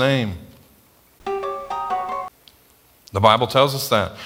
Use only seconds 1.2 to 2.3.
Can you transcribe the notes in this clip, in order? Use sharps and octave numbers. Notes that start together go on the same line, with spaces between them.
G4
C#5 D6
G5 A#5 D#6
F#4 B4 C#5
C#5 C6